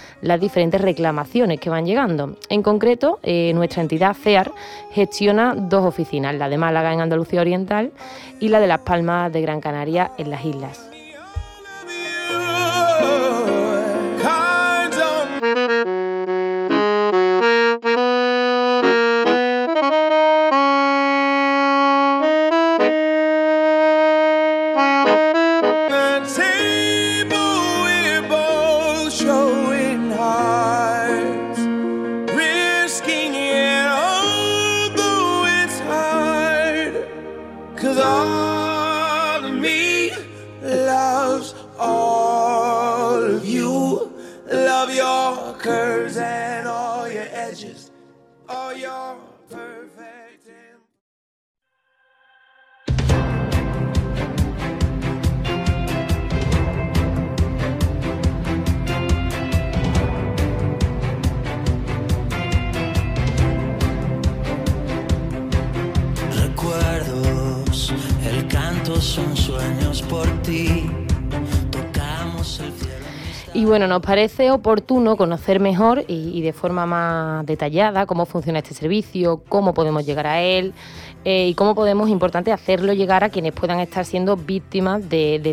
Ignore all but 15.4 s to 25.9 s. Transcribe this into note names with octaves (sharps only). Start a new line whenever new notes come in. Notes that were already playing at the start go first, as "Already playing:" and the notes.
A#3
B3
A#3
F#3
F#3
C#3 E3 G#3
F#3
A#3
A#3
B3
C#3 F#3 A#3
E3 G#3 B3
E4
D#4
C#4
D#4
D#4
C#4
D#4
E4
G#3 B3 D#4
C#4
G#3 B3 D#4
E4
G#3 B3 D#4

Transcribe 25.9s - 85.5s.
heart. Y bueno, nos parece oportuno conocer mejor y, de forma más detallada cómo funciona este servicio, cómo podemos llegar a él eh, y cómo podemos, importante, hacerlo llegar a quienes puedan estar siendo víctimas de, de